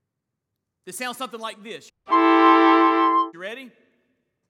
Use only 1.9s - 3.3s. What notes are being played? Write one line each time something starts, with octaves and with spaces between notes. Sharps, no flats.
E4 G4 A4 C6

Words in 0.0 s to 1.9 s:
This sounds something like this.